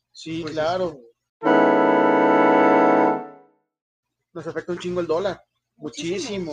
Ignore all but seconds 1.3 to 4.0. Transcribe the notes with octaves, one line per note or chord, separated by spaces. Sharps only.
D#3 G#3 B3 C#4 E4 A4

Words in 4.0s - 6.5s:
Nos afecta un chingo el dólar. Muchísimo.